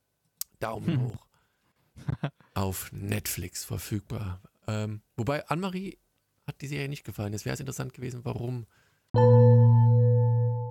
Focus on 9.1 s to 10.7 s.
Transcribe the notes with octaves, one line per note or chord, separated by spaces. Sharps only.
A#2 B4 A5